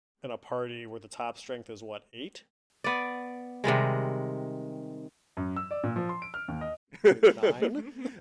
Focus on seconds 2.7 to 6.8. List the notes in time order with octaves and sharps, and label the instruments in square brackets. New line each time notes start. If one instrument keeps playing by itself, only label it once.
[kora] B3 D5
C3 D#3 G3 G#3
[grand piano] F#2
E6
D5
A#2
F3
C6
D7
F6
D#2
D#5